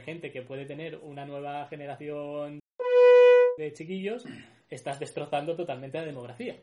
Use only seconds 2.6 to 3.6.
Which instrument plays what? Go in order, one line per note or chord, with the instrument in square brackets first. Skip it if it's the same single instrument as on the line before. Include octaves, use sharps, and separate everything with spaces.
[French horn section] B4